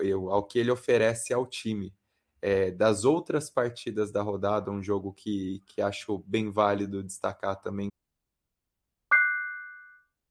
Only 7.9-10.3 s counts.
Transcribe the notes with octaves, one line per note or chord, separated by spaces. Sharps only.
D6 F#6 G6 C7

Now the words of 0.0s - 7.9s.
ao que ele oferece ao time. É, das outras partidas da rodada, um jogo que, que acho bem válido destacar também,